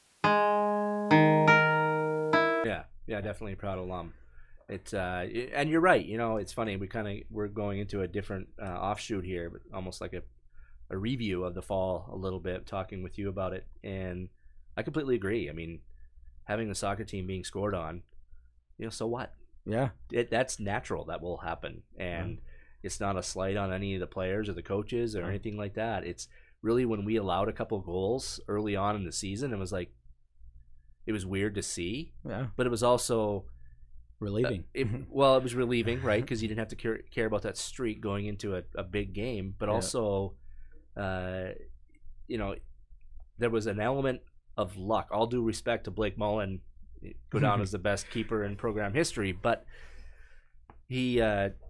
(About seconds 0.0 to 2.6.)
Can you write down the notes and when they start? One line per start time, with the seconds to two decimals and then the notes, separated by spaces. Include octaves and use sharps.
0.24 G#3
1.11 D#3
1.48 A#4
2.33 E4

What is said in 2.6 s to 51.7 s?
Yeah, yeah, definitely a proud alum. It's uh, and you're right. You know, it's funny. We kind of we're going into a different uh, offshoot here, but almost like a a review of the fall a little bit, talking with you about it, and I completely agree. I mean, having the soccer team being scored on, you know, so what? Yeah. It, that's natural. That will happen, and it's not a slight on any of the players or the coaches or anything like that. It's really when we allowed a couple goals early on in the season, it was like it was weird to see, Yeah. but it was also Relieving. uh, it, well, it was relieving, right? Because you didn't have to care, care about that streak going into a, a big game, but Yeah. also, uh, you know, there was an element of luck. All due respect to Blake Mullen, go down as the best keeper in program history, but he, uh,